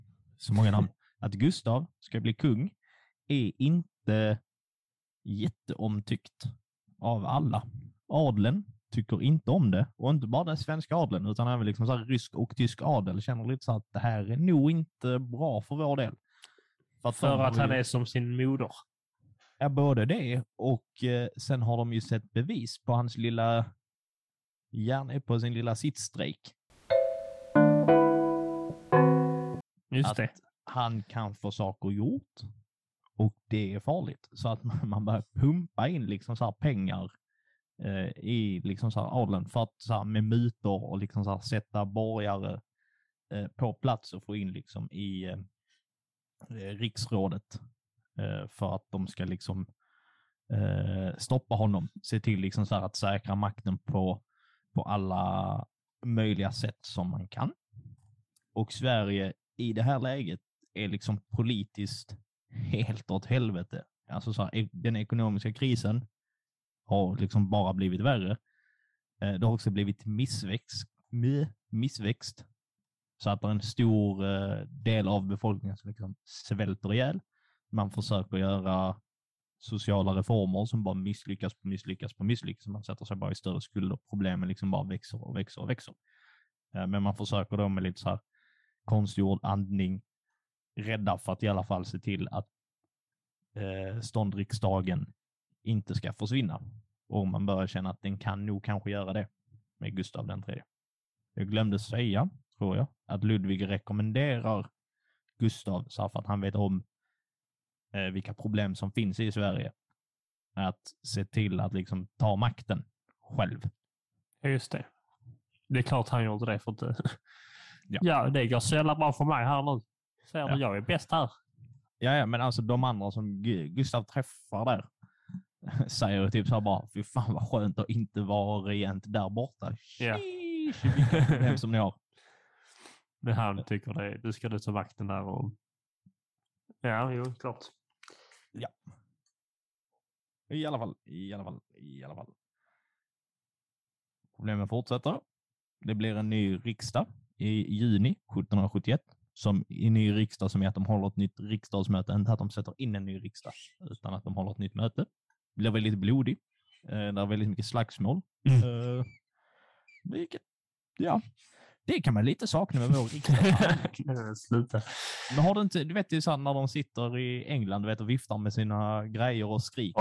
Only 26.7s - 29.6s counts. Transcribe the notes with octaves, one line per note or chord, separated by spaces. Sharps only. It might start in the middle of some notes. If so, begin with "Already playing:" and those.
C5 C#5 E5
D#3 A3 D4
E4 B4 F#5
D#3 C4 F#4 B4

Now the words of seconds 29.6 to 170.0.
Just att det. han kan få saker gjort och det är farligt. Så att man man börjar pumpa in liksom så här pengar eh, i liksom så här adeln för att så här, med mutor och liksom så här, sätta borgare eh, på plats och få in liksom i eh, eh, riksrådet eh, för att de ska liksom eh, stoppa honom. Se till liksom så här att säkra makten på, på alla möjliga sätt som man kan. Och Sverige i det här läget är liksom politiskt helt åt helvete. Alltså så här, e- den ekonomiska krisen har liksom bara blivit värre. Eh, det har också blivit missväxt, missväxt så att det är en stor eh, del av befolkningen som liksom svälter ihjäl. Man försöker göra sociala reformer som bara misslyckas på misslyckas på misslyckas. Man sätter sig bara i större skulder. Problemen liksom bara växer och växer och växer. Eh, men man försöker då med lite så här konstgjord andning rädda för att i alla fall se till att eh, ståndriksdagen inte ska försvinna. Och man börjar känna att den kan nog kanske göra det med Gustav den tredje. Jag glömde säga, tror jag, att Ludvig rekommenderar Gustav, så för att han vet om eh, vilka problem som finns i Sverige, att se till att liksom ta makten själv. Ja, Just det. Det är klart han gjorde det för att eh, Ja. ja. det går så jävla bra för mig här nu. Ser Ja. du, jag är bäst här. Ja, ja, men alltså de andra som Gu- Gustav träffar där säger typ så här bara, fy fan vad skönt att inte vara rent där borta. Ja. Problem som ni har. Men han tycker det. Du ska du ta makten där och... Ja, jo, klart. I alla fall, i alla fall, i alla fall. Problemen fortsätter. Det blir en ny riksdag i juni 1771. Som i ny riksdag som är att de håller ett nytt riksdagsmöte. Inte att de sätter in en ny riksdag, utan att de håller ett nytt möte. Det blir väldigt blodigt. Eh, Det är väldigt mycket slagsmål. Mm. Eh, Vilket ja, det kan man lite sakna med vår riksdag. Sluta. Men har du inte, du vet ju så när de sitter i England du vet, och viftar med sina grejer och skriker.